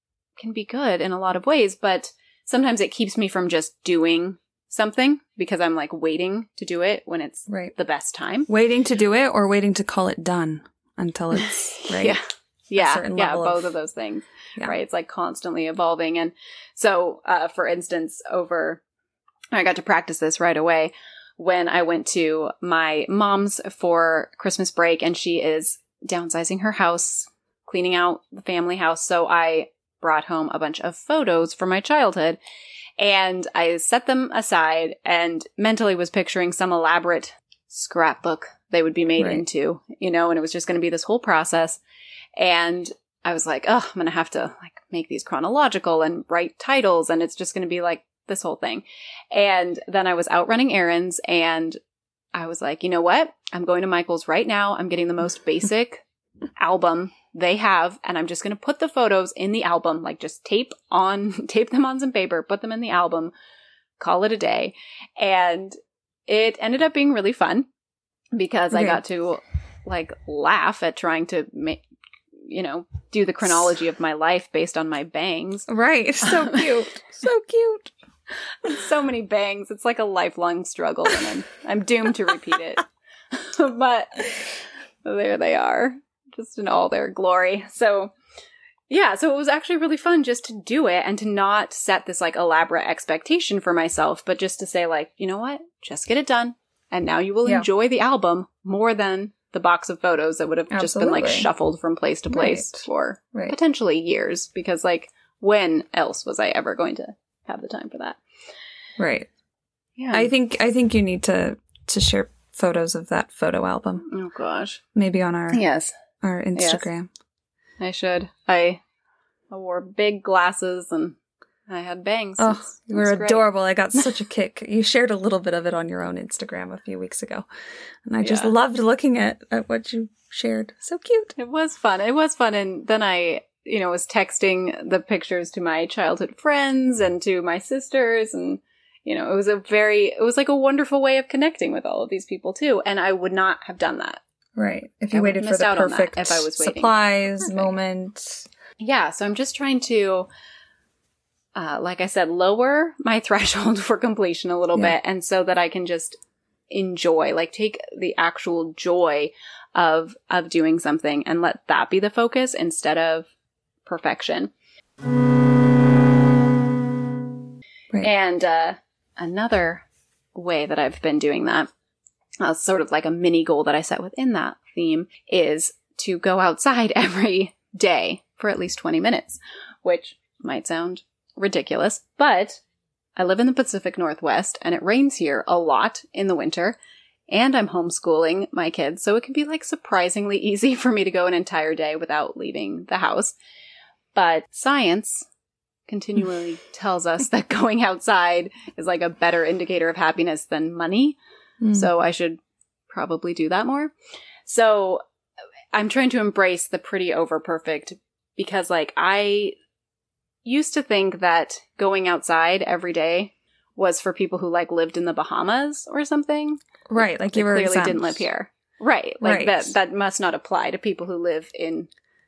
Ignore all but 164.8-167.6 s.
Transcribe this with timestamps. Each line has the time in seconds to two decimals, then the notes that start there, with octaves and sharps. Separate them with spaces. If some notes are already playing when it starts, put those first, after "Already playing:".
165.02 C#3 B3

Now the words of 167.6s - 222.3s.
Right. And uh, another way that I've been doing that, uh, sort of like a mini goal that I set within that theme, is to go outside every day for at least 20 minutes, which might sound ridiculous, but I live in the Pacific Northwest and it rains here a lot in the winter. And I'm homeschooling my kids, so it can be like surprisingly easy for me to go an entire day without leaving the house. But science continually tells us that going outside is like a better indicator of happiness than money. Mm. So I should probably do that more. So I'm trying to embrace the pretty over perfect because like I used to think that going outside every day was for people who like lived in the Bahamas or something. right. Like They you were clearly exempt. didn't live here. Right. Like Right. that that must not apply to people who live in